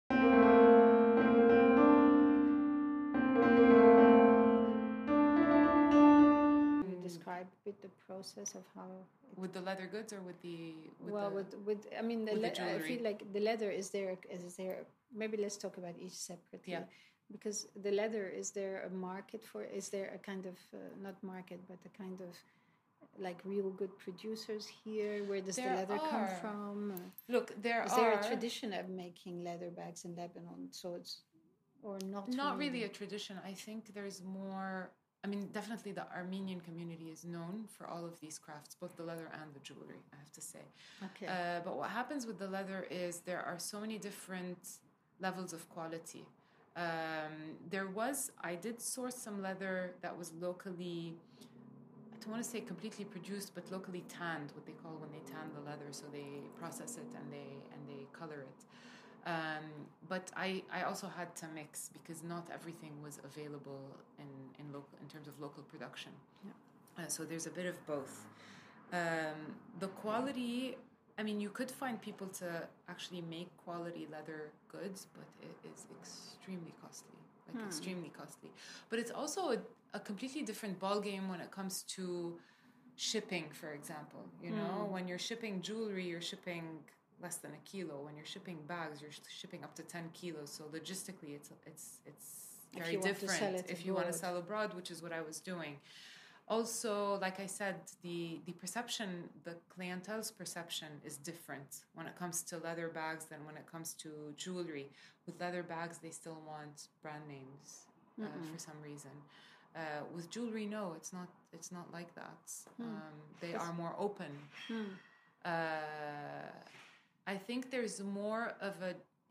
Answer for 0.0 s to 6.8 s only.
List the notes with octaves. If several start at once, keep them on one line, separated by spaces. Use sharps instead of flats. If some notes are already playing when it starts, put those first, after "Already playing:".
C4
A#3
A3
A#3
C4
A#3
C4
D4
C4
A#3
C4
A#3
A3
A#3
C4
D4
E4
D4
E4
D4
D4
D4